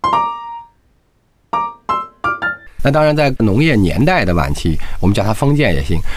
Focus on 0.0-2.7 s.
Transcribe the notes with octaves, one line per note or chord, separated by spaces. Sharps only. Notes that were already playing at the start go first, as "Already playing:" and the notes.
C6
A#5 D6
A#5 D6
C6 E6
D6 F6
F6 A6